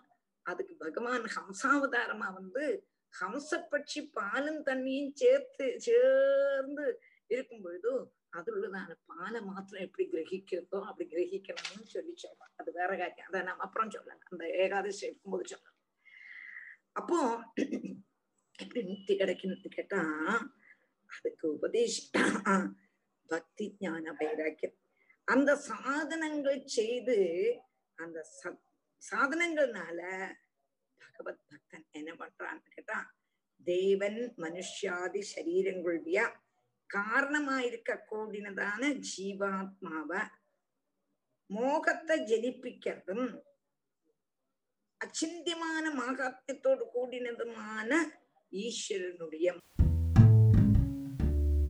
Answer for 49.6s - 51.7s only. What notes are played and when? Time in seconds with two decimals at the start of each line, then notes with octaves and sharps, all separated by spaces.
49.79 E2
50.16 A2
50.54 A1 G#2
50.75 C#3
51.20 D2